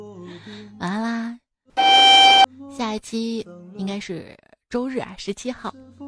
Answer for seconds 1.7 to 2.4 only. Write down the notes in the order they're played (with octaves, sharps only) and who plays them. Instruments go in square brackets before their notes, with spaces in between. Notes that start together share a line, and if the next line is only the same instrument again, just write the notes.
[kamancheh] G5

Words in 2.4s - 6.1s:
下一期应该是周日啊，十七号，